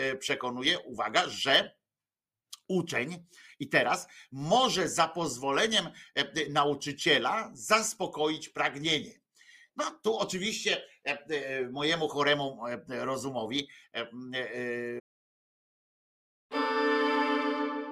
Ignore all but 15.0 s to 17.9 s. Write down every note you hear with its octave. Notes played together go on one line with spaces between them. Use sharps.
C4 D4 A4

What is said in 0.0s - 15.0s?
przekonuje, uwaga, że uczeń i teraz może za pozwoleniem nauczyciela zaspokoić pragnienie. No tu oczywiście mojemu choremu rozumowi